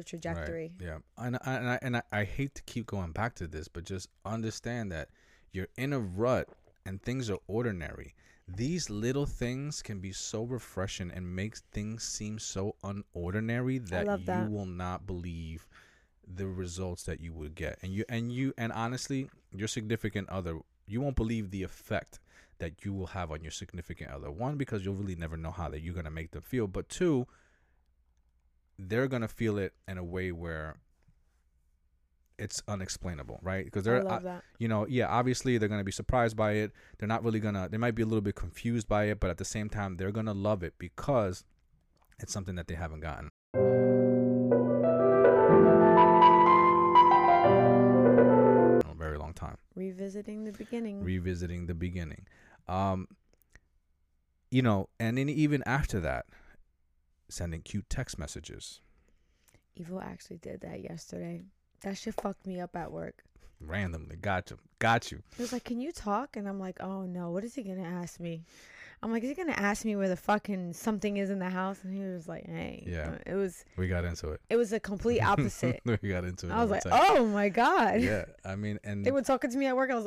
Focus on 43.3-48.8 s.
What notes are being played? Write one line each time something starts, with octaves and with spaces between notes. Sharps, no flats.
B2 G3 C5
B4
D5
E5
G4
G4
B4
A4
A2 F3 G4
E5
A5
B5
B5
C6
B5
G5
F5
B2 G3 D5
C5
B4
B4
A4
G4
F4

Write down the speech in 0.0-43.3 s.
trajectory. Right. Yeah, and I, and I and I, I hate to keep going back to this, but just understand that you're in a rut and things are ordinary. These little things can be so refreshing and makes things seem so unordinary that, love you will not believe the results that you would get. And you and you and honestly, your significant other, you won't believe the effect that you will have on your significant other. One, because you'll really never know how that you're gonna make them feel, but two, they're gonna feel it in a way where it's unexplainable, right? Because they're, uh, you know, yeah, obviously they're gonna be surprised by it. They're not really gonna. They might be a little bit confused by it, but at the same time, they're gonna love it because it's something that they haven't gotten